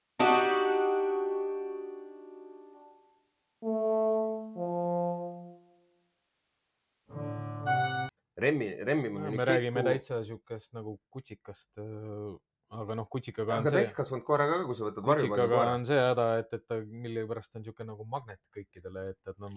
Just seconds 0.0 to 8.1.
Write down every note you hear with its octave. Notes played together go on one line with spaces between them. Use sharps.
D4 D#4 F#4 G4
A3
F3
A2 D3
C3 F#5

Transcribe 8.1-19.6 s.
Remmi, Remmi me räägime täitsa siukest nagu kutsikast. Aga noh, kutsikaga on aga see. täiskasvanud koeraga ka, kui sa võtad koera. on see häda, et, et ta millegipärast on niisugune nagu magnet kõikidele, et, et on